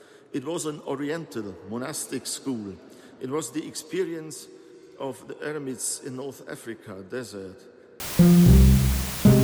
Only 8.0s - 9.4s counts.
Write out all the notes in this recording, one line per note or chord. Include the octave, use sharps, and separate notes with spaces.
F3
C2 C3
C3 G#3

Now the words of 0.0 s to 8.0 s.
It was an Oriental monastic school. It was the experience of the eremites in North Africa desert.